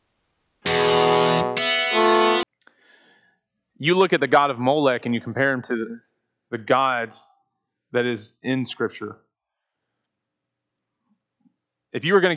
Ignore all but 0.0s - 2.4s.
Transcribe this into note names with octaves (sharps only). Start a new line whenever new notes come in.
E2 B2 G#4
B3 E5
A3 F4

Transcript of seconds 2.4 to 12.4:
You look at the God of Molech and you compare him to the God that is in Scripture. If you were going